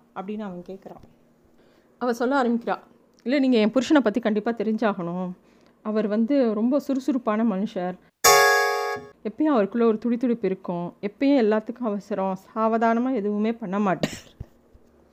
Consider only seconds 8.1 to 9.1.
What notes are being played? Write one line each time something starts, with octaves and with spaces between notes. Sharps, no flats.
G#4 A#4 C#5 F5 F#5 A5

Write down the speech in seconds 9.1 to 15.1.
எப்பயும் அவருக்குள்ளே ஒரு துடி துடிப்பு இருக்கும். எப்பயும் எல்லாத்துக்கும் அவசரம். சாவதானமாக எதுவுமே பண்ண மாட்டார்.